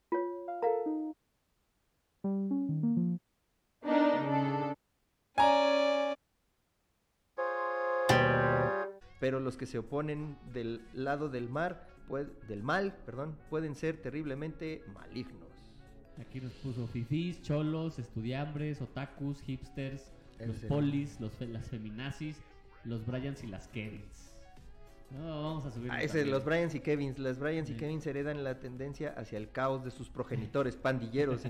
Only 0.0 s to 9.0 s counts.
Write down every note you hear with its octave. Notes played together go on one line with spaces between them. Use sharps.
F4 C#5
F5
A4 A#4 F5 A#5
D#4
G3
C#4
D#3
A#3
F3
B3 D4 D#4 A#4
C#3 D4 A4
C#4 D5 G#5 A#5
F4 G#4 C5 C#5
D#2 B2 G3 G5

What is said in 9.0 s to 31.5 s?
pero los que se oponen del lado del mar, del mal, perdón, pueden ser terriblemente malignos. Aquí nos puso fifís, cholos, estudiambres, otakus, hipsters, ¿En los polis, los fe- las feminazis, los Bryans y las Kevins. No, vamos a subir. Ah, ese, los Bryans y Kevins. Las Bryans y Kevins heredan la tendencia hacia el caos de sus progenitores pandilleros y